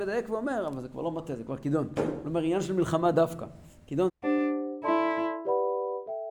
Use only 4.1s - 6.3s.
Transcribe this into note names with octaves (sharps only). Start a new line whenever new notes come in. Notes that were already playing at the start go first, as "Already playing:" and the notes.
D4 G4 C5 F#5
E4 A4 D5 A5 C6
G4 B4 D5 F#5 B5
A4 E5 G5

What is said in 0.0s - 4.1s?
מדייק ואומר, אבל זה כבר לא מטה, זה כבר כידון. אומר, עניין של מלחמה דווקא. כידון